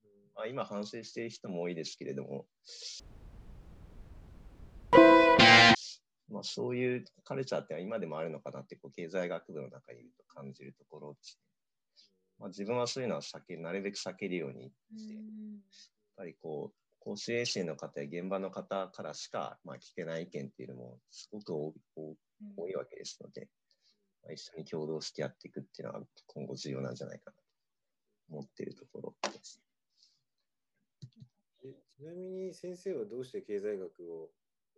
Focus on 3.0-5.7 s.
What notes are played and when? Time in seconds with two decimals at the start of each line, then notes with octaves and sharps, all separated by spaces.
4.93 E4 B4 C5 B5
5.39 A#3 F4 G5